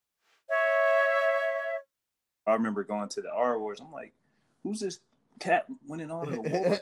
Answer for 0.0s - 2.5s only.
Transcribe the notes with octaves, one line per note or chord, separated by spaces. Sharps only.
C#5 E5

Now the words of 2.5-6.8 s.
I remember going to the R Awards. I'm like, who's this cat winning all the awards?